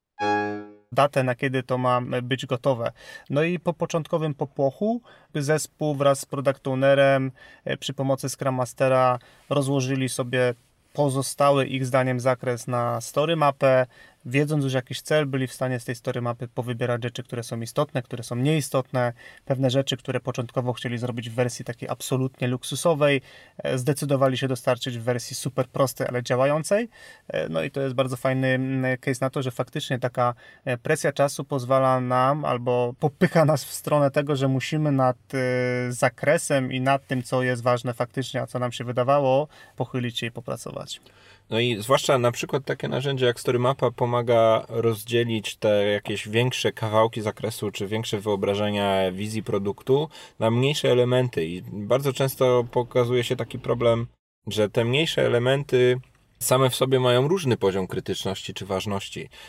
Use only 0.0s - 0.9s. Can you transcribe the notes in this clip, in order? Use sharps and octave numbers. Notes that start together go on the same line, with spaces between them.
G#2 G#5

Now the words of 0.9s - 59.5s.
datę, na kiedy to ma e, być gotowe. No i po początkowym popłochu zespół wraz z product ownerem przy pomocy Scrum Mastera rozłożyli sobie pozostały ich zdaniem zakres na story mapę, wiedząc już jakiś cel, byli w stanie z tej story mapy powybierać rzeczy, które są istotne, które są nieistotne, pewne rzeczy, które początkowo chcieli zrobić w wersji takiej absolutnie luksusowej, e, zdecydowali się dostarczyć w wersji super prostej, ale działającej. E, no i to jest bardzo fajny mm, case na to, że faktycznie taka e, presja czasu pozwala nam albo popycha nas w stronę tego, że musimy nad zakresem i nad tym, co jest ważne faktycznie, a co nam się wydawało, pochylić się i popracować. No i zwłaszcza na przykład takie narzędzie jak StoryMapa pomaga rozdzielić te jakieś większe kawałki zakresu, czy większe wyobrażenia wizji produktu na mniejsze elementy. I bardzo często pokazuje się taki problem, że te mniejsze elementy same w sobie mają różny poziom krytyczności czy ważności.